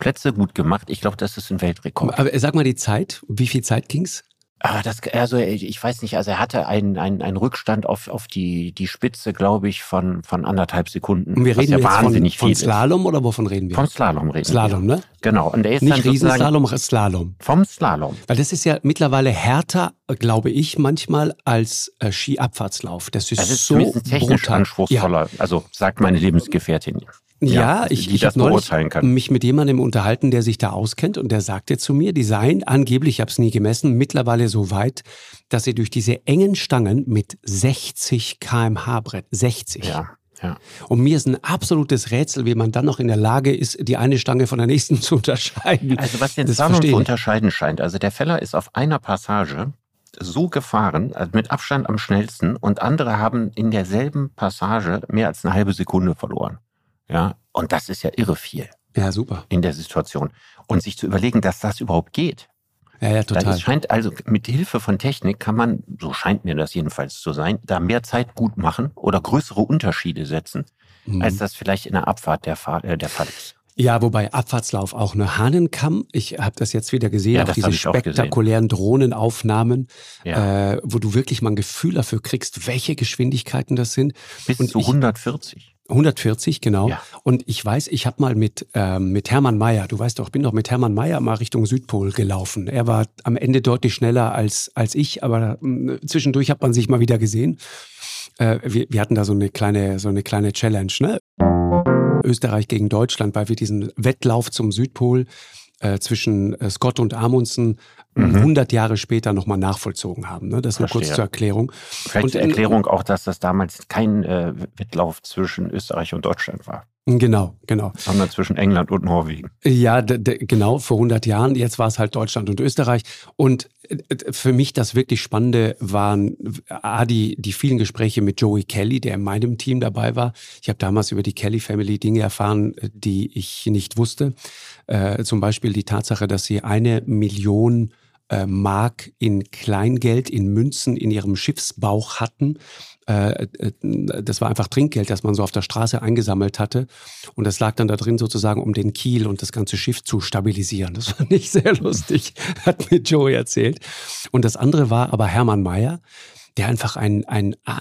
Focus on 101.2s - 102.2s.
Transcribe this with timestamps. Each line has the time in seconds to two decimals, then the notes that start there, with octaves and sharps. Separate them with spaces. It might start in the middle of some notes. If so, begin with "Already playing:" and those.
101.40 F2 G3
101.71 F3
101.86 C3 F3 A#3
102.02 D3